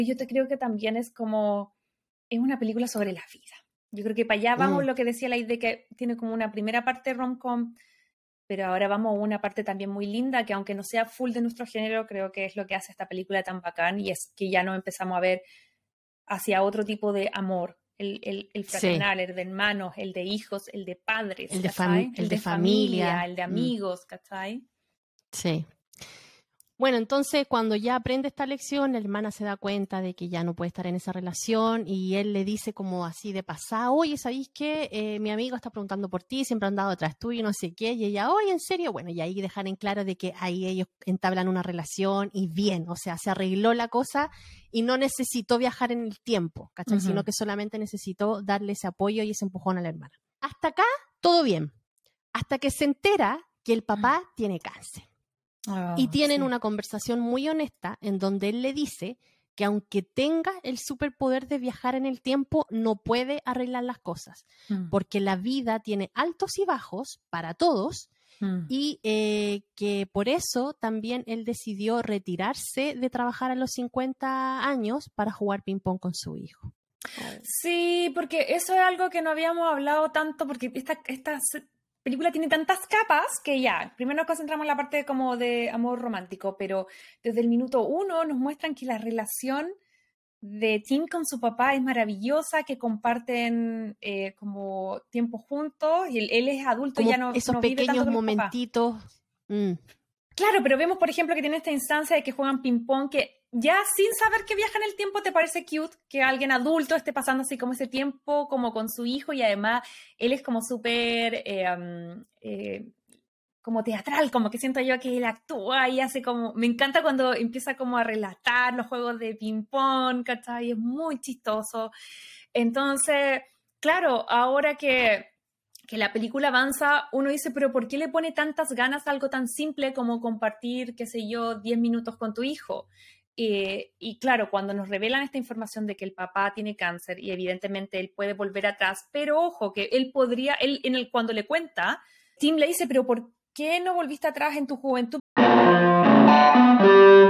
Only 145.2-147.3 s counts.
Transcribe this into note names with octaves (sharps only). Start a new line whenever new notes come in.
B2 A#3
F3
A2 C#3
F#5 A5
B3
G3 G4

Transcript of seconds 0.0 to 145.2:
yo te creo que también es como, es una película sobre la vida. Yo creo que para allá vamos Mm. lo que decía la idea que tiene como una primera parte rom-com, pero ahora vamos a una parte también muy linda que aunque no sea full de nuestro género, creo que es lo que hace esta película tan bacán y es que ya nos empezamos a ver hacia otro tipo de amor, el, el, el Sí. fraternal, el de hermanos, el de hijos, el de padres, El de el de familia. el de Mm. amigos, ¿cachai? Sí. Bueno, entonces cuando ya aprende esta lección, la hermana se da cuenta de que ya no puede estar en esa relación y él le dice como así de pasada, oye, ¿sabéis qué? Eh, mi amigo está preguntando por ti, siempre han dado detrás tuyo, no sé qué, y ella, oye, ¿en serio? Bueno, y ahí dejar en claro de que ahí ellos entablan una relación y bien, o sea, se arregló la cosa y no necesitó viajar en el tiempo, ¿cachai? Sino que solamente necesitó darle ese apoyo y ese empujón a la hermana. Hasta acá, todo bien. Hasta que se entera que el papá tiene cáncer. Y tienen una conversación muy honesta en donde él le dice que aunque tenga el superpoder de viajar en el tiempo, no puede arreglar las cosas, Mm, porque la vida tiene altos y bajos para todos mm. y eh, que por eso también él decidió retirarse de trabajar a los 50 años para jugar ping-pong con su hijo. Sí, porque eso es algo que no habíamos hablado tanto, porque esta, esta película tiene tantas capas que ya, primero nos concentramos en la parte como de amor romántico, pero desde el minuto uno nos muestran que la relación de Tim con su papá es maravillosa, que comparten eh, como tiempo juntos, y él, él es adulto, Como ya no, esos no vive tanto pequeños con papás. momentitos. mm, Claro, pero vemos, por ejemplo, que tiene esta instancia de que juegan ping-pong, que ya sin saber que viaja en el tiempo te parece cute que alguien adulto esté pasando así como ese tiempo, como con su hijo, y además él es como súper, um, eh, como teatral, como que siento yo que él actúa y hace como, me encanta cuando empieza como a relatar los juegos de ping-pong, ¿cachai? Es muy chistoso. Entonces, claro, ahora que que la película avanza, uno dice, pero ¿por qué le pone tantas ganas algo tan simple como compartir, qué sé yo, 10 minutos con tu hijo? Eh, y claro, cuando nos revelan esta información de que el papá tiene cáncer y evidentemente él puede volver atrás, pero ojo, que él podría, él en el cuando le cuenta, Tim le dice, pero ¿por qué no volviste atrás en tu juventud?